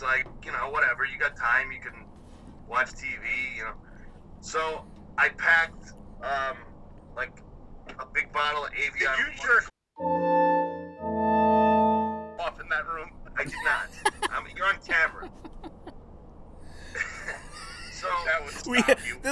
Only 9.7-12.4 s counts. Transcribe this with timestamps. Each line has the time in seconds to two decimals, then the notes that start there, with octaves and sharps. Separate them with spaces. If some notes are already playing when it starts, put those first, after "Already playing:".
9.99 F2 D4 A#4 C5 A5
11.00 E2 A3 D#5 A5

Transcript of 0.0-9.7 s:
like, you know, whatever. You got time. You can watch TV. You know, so I packed um, like a big bottle of Did Evian. you jerk